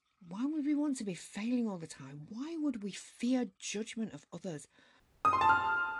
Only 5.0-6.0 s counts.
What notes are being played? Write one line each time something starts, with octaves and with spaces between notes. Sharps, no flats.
D#6
C6
A5
F6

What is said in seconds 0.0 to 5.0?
Why would we want to be failing all the time? Why would we fear judgment of others?